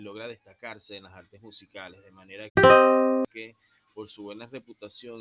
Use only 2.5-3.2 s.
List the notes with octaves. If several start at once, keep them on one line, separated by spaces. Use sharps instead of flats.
G4
C4
D#5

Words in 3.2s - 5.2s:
que por su buena reputación